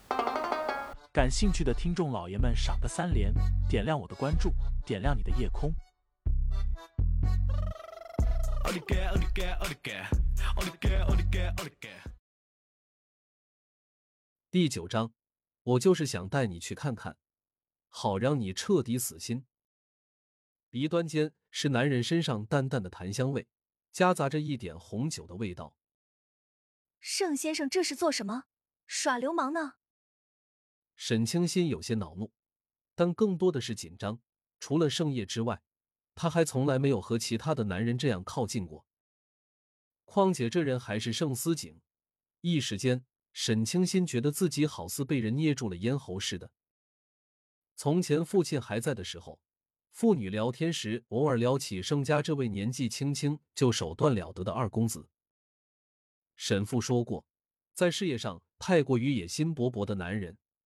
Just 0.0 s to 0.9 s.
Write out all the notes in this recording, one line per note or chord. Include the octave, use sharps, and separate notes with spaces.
C4
A#3
C4
D#4
F4
D#4
C#4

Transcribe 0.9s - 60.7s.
感兴趣的听众老爷们，赏个三连，点亮我的关注，点亮你的夜空。第九章，我就是想带你去看看，好让你彻底死心。鼻端间是男人身上淡淡的檀香味，夹杂着一点红酒的味道。盛先生这是做什么？耍流氓呢？沈清心有些恼怒，但更多的是紧张。除了盛夜之外，他还从来没有和其他的男人这样靠近过。况且这人还是盛思景，一时间，沈清心觉得自己好似被人捏住了咽喉似的。从前父亲还在的时候。父女聊天时，偶尔聊起盛家这位年纪轻轻就手段了得的二公子。沈父说过，在事业上太过于野心勃勃的男人，